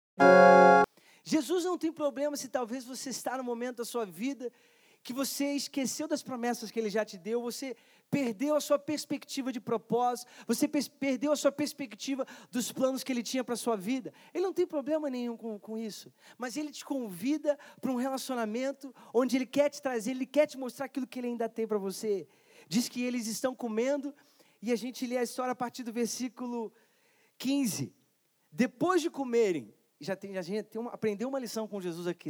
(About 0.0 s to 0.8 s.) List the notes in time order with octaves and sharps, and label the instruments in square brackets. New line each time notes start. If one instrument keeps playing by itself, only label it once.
[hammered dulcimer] C#3 F#4 [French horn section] F#3 C5 [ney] C#5 [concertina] F5 G#5